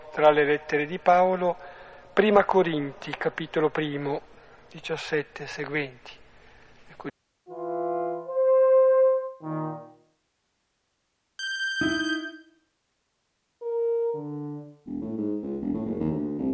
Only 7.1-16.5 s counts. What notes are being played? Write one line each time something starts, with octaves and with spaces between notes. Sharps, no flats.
E3 F4
C5
A#2 D#3
G6
D#4 E4
A#4
D3
E1
A2
G#2
C#2
E1
A2
F#1
D#2
D2
C2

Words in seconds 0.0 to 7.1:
tra le lettere di Paolo, prima Corinti, capitolo primo, 17 seguenti. Ecco,